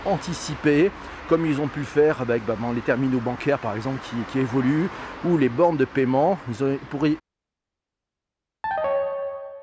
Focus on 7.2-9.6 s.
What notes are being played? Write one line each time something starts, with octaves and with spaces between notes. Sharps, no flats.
A5
G5
D#5
C#5